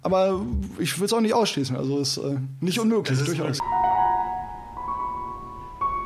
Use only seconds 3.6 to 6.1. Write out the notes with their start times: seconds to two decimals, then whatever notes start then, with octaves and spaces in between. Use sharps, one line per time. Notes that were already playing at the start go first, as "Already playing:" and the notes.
Already playing: A#5 B5
3.72 F#5
3.84 F#5
3.91 A#5
3.95 G#5
4.77 B5
4.88 C#6
5.00 B5
5.81 C#6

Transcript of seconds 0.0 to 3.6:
Aber ich will es auch nicht ausschließen. Also es ist äh, nicht unmöglich, ist durchaus.